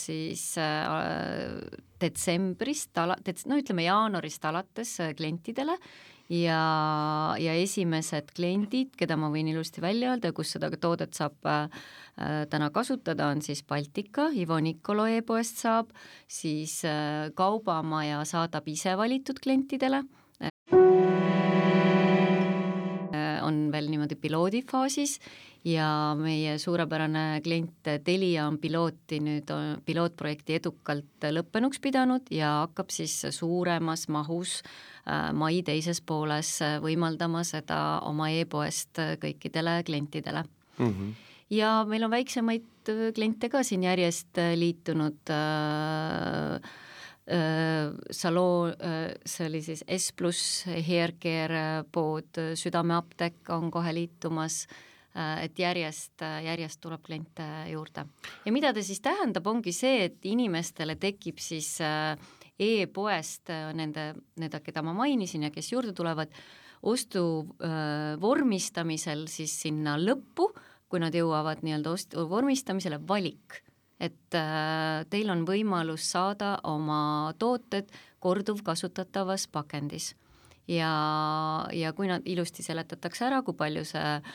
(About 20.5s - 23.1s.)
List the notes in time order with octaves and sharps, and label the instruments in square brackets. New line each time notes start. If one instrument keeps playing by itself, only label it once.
[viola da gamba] E3 F#3 G3 [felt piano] F#4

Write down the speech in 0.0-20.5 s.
siis äh, detsembrist ala-, no ütleme jaanuarist alates klientidele ja, ja esimesed kliendid, keda ma võin ilusti välja öelda, kus seda toodet saab äh, täna kasutada, on siis Baltika, Ivo Nikolo e-poest saab, siis äh, Kaubamaja saadab ise valitud klientidele äh,,